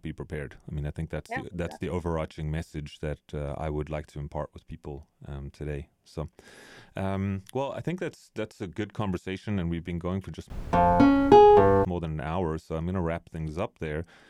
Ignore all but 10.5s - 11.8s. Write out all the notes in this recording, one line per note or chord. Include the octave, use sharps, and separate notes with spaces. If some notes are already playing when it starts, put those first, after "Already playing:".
F2
C#4
G#4
G2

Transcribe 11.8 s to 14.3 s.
more than an hour. So I'm going to wrap things up there.